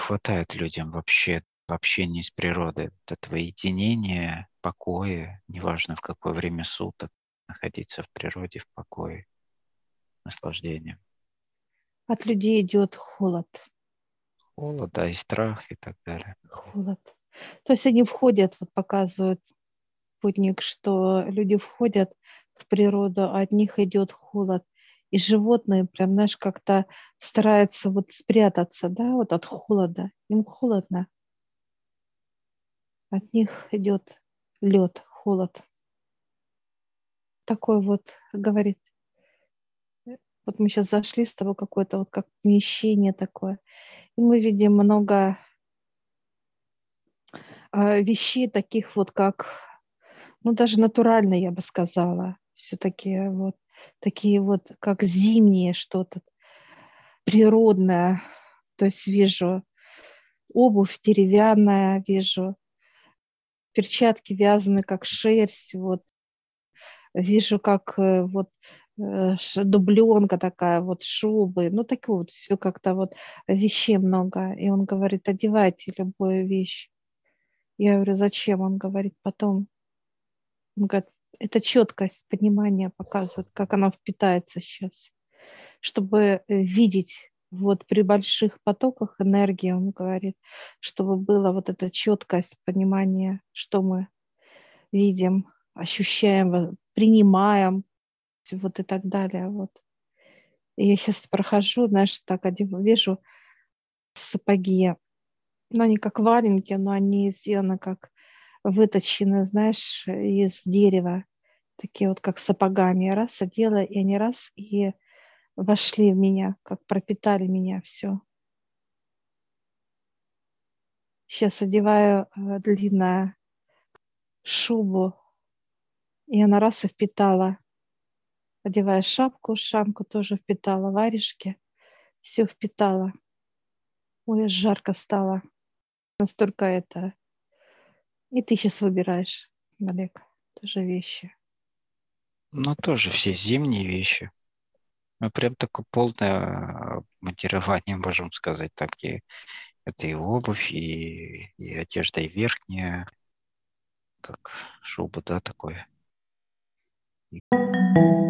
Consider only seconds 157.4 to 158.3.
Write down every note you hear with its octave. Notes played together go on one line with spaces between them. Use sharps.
G3 B3
F#3
E3 G3